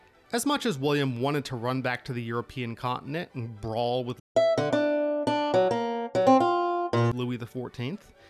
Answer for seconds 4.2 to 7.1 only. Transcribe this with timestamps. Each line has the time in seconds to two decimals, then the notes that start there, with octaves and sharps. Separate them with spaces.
4.36 E5
4.58 D3
4.73 D4
5.27 D4
5.54 F#3
5.71 A#3
6.15 F#3
6.27 C4
6.40 F4
6.93 A#2